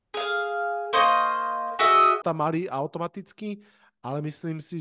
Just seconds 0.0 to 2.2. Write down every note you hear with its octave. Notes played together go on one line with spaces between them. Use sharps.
G#4 F5
A#3 C5 D#5 C#6
F#4 G#4 D#5 E5